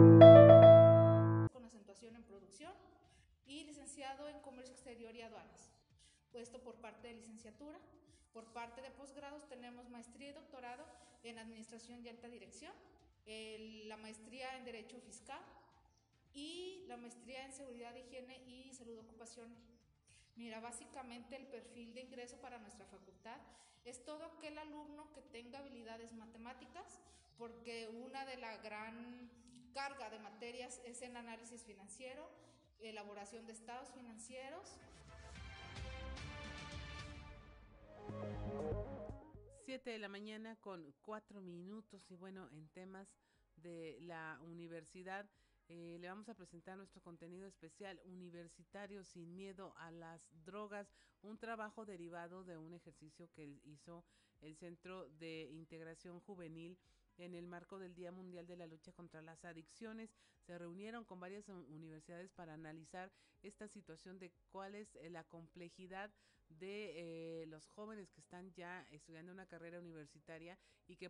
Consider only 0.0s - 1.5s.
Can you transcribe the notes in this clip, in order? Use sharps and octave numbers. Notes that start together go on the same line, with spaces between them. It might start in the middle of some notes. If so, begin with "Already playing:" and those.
Already playing: A2 E3
E5
D5
E5
E5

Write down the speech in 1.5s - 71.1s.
con acentuación en producción y licenciado en Comercio Exterior y Aduanas. Esto por parte de licenciatura. Por parte de posgrados tenemos maestría y doctorado en Administración y Alta Dirección, la maestría en Derecho Fiscal y la maestría en Seguridad, Higiene y Salud Ocupacional. Mira, básicamente el perfil de ingreso para nuestra facultad es todo aquel alumno que tenga habilidades matemáticas, porque una de la gran carga de materias es en análisis financiero, elaboración de estados financieros. 7 de la mañana con cuatro minutos y bueno, en temas de la universidad. Eh, le vamos a presentar nuestro contenido especial Universitario sin miedo a las drogas, un trabajo derivado de un ejercicio que hizo el Centro de Integración Juvenil en el marco del Día Mundial de la Lucha contra las Adicciones. Se reunieron con varias universidades para analizar esta situación de cuál es eh, la complejidad de eh, los jóvenes que están ya estudiando una carrera universitaria y que